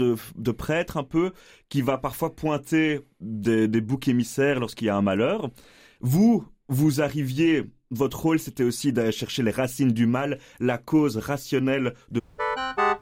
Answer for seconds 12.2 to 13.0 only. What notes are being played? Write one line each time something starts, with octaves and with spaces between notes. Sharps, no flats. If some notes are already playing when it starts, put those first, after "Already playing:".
A4 B4 D5
C4 G5 F#6
G#3 G4 G#4 F#5 A5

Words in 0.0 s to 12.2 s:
de, de prêtre un peu, qui va parfois pointer des, des boucs émissaires lorsqu'il y a un malheur. Vous, vous arriviez, votre rôle c'était aussi d'aller chercher les racines du mal, la cause rationnelle de